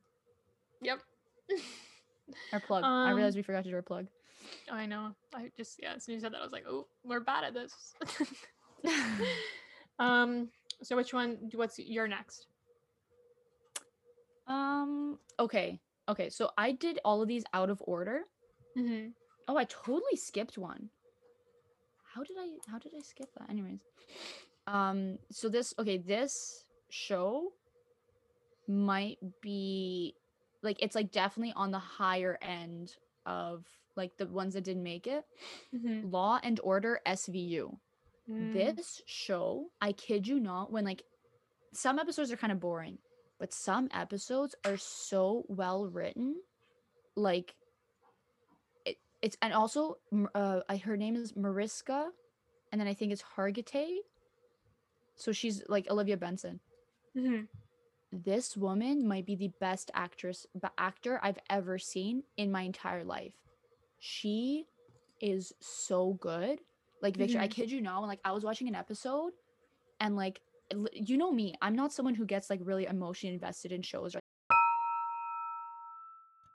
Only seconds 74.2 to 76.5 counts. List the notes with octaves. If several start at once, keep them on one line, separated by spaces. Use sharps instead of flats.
A#5 E6 D#7